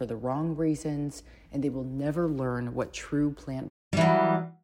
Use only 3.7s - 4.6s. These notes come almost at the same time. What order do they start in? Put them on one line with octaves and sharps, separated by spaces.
G3 E3 F#3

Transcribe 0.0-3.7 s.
the wrong reasons, and they will never learn what true plant